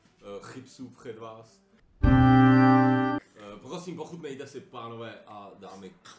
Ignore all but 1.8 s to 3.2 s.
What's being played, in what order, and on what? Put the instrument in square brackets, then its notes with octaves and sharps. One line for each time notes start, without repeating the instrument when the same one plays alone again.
[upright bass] B2 [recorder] C4 [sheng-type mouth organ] D4 G4 G6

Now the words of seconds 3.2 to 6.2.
Eh, Prosím, pochutnejte si, pánové a dámy.